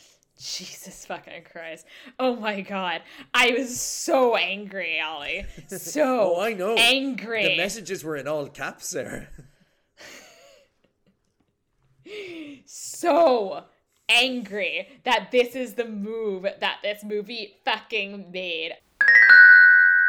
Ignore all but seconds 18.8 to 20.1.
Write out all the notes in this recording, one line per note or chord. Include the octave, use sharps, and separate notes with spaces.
G#6
A#6
B6
G6
F#6